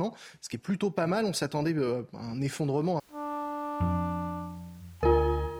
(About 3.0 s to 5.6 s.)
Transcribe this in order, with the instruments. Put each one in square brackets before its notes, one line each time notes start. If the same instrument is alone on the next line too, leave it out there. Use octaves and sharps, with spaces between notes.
[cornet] D4
[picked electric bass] F2
[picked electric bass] D2 [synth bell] F4 A#4 [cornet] G#5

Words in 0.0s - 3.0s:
an, ce qui est plutôt pas mal. On s'attendait à un effondrement